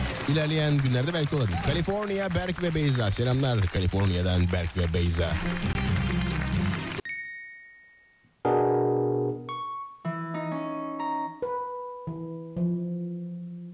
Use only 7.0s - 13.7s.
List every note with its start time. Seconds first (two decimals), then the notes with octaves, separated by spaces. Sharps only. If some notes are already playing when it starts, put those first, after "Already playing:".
7.05 A#6 C#7
8.45 B2 B3 D4 G#4 A#4
9.49 C#6
10.05 E3
10.34 D#4
10.51 C#4
10.99 A#5
11.42 B4
12.07 E3
12.57 F3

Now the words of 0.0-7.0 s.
İlerleyen günlerde belki olabilir. Kaliforniya, Berk ve Beyza. Selamlar Kaliforniya'dan Berk ve Beyza.